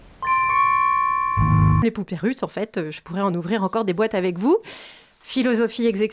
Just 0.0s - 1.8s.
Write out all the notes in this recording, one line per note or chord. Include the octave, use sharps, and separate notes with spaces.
C6 A6 D7
C#6 C#7
G#1 D#2